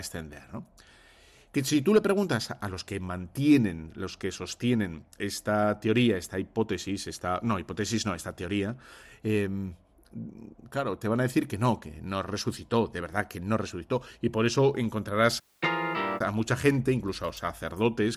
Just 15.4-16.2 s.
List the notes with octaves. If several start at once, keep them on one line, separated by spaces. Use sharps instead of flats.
E3 F3 F4 G#4 A#4
G2 A#2 G3 A#3 E4